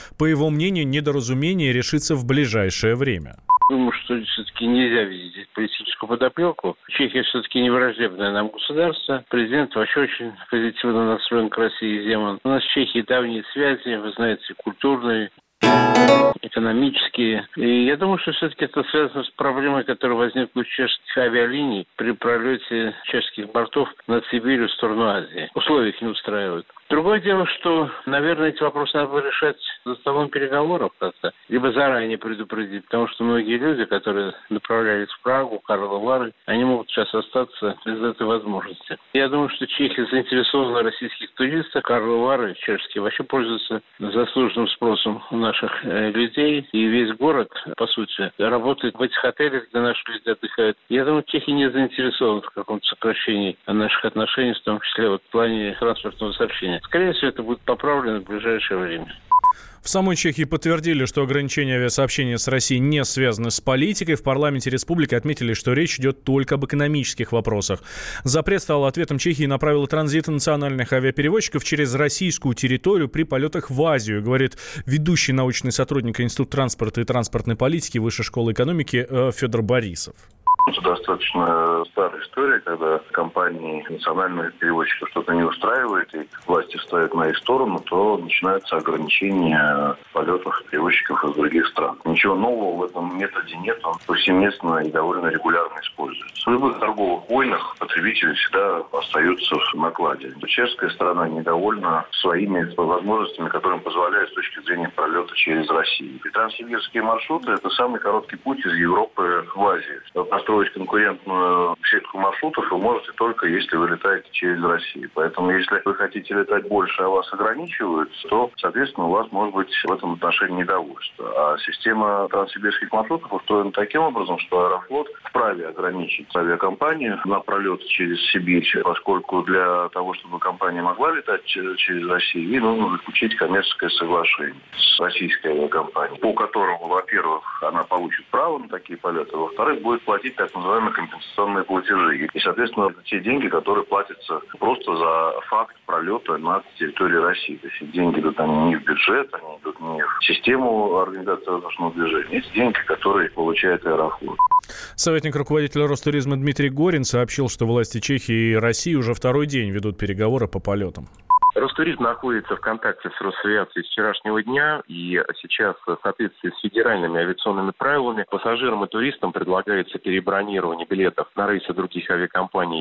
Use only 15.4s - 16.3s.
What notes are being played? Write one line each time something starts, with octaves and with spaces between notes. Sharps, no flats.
C#2 B2 A3 E4
B3
C#4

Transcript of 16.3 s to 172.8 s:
экономические. И я думаю, что все-таки это связано с проблемой, которая возникла у чешских авиалиний при пролете чешских бортов над Сибирью в сторону Азии. Условия их не устраивают. Другое дело, что, наверное, эти вопросы надо решать за столом переговоров как-то, либо заранее предупредить, потому что многие люди, которые направлялись в Прагу, Карловы Вары, они могут сейчас остаться без этой возможности. Я думаю, что Чехия заинтересована российских туристах. Карловы Вары, чешские, вообще пользуются заслуженным спросом у наших э, людей. И весь город, по сути, работает в этих отелях, где наши люди отдыхают. Я думаю, Чехия не заинтересована в каком-то сокращении наших отношений, в том числе вот в плане транспортного сообщения. Скорее всего, это будет поправлено в ближайшее время. В самой Чехии подтвердили, что ограничения авиасообщения с Россией не связаны с политикой. В парламенте республики отметили, что речь идет только об экономических вопросах. Запрет стал ответом Чехии на правила транзита национальных авиаперевозчиков через российскую территорию при полетах в Азию, говорит ведущий научный сотрудник Института транспорта и транспортной политики Высшей школы экономики э, Федор Борисов. Это достаточно старая история, когда компании национальных перевозчиков что-то не устраивает, и власти встают на их сторону, то начинаются ограничения полетов перевозчиков из других стран. Ничего нового в этом методе нет, он повсеместно и довольно регулярно используется. В любых торговых войнах потребители всегда остаются в накладе. Чешская сторона недовольна своими возможностями, которые позволяют с точки зрения пролета через Россию. И транссибирские маршруты– это самый короткий путь из Европы в Азию построить конкурентную сетку маршрутов вы можете только если вы летаете через Россию. Поэтому если вы хотите летать больше, а вас ограничивают, то, соответственно, у вас может быть в этом отношении недовольство. А система транссибирских маршрутов устроена таким образом, что Аэрофлот вправе ограничить авиакомпанию на пролет через Сибирь, поскольку для того, чтобы компания могла летать через Россию, ей нужно заключить коммерческое соглашение с российской авиакомпанией, по которому, во-первых, она получит право на такие полеты, во-вторых, будет платить так называемые компенсационные платежи. И, соответственно, это те деньги, которые платятся просто за факт пролета над территорией России. То есть деньги идут они не в бюджет, они идут не в систему организации воздушного движения. Эти деньги, которые получает Аэрофлот. Советник руководителя Ростуризма Дмитрий Горин сообщил, что власти Чехии и России уже второй день ведут переговоры по полетам. Ростуризм находится в контакте с Росавиацией с вчерашнего дня, и сейчас в соответствии с федеральными авиационными правилами пассажирам и туристам предлагается перебронирование билетов на рейсы других авиакомпаний